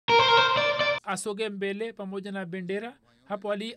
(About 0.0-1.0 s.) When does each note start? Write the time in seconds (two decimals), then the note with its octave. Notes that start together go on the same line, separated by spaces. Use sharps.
0.09 A#4
0.19 C5
0.28 A#4
0.37 C5
0.57 D5
0.81 D5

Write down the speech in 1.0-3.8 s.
asoge mbele pamoja na bendera. Hapo ali